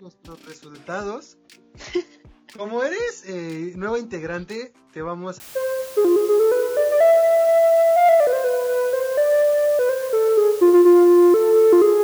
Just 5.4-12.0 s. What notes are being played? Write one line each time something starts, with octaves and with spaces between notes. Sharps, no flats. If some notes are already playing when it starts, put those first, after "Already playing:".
C5
G#4
F4
G#4
G#4
A4
B4
D5
D5
E5
F5
E5
D5
B4
C5
B4
C5
D5
B4
C5
A4
G#4
F4
F4
F4
A4
F4
G#4